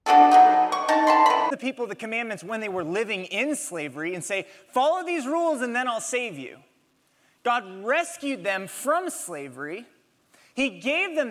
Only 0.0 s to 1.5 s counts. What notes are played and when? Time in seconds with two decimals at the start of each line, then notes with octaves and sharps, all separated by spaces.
0.06 D4 F#4 G#4 A4
0.31 F#3 B3 D#4
0.72 C#6
0.89 D#4 A5
1.07 A5 B5 C6
1.26 E3 B5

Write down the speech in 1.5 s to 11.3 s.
the people the commandments when they were living in slavery and say, follow these rules and then I'll save you. God rescued them from slavery he gave them